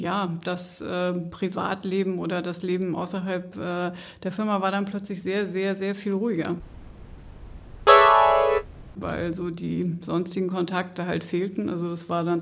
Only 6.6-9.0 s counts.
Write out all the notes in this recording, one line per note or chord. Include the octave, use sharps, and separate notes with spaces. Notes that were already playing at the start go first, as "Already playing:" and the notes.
G#4 A4 B4 C#5 D5 E5